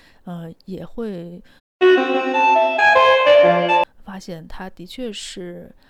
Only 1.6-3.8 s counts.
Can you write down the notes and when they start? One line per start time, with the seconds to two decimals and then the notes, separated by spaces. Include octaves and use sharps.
1.81 F#4
1.97 C4
2.14 C4
2.34 A5
2.55 E5
2.78 G#5
2.95 C5
3.26 D5
3.43 F3
3.68 A5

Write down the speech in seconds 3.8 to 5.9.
发现他的确是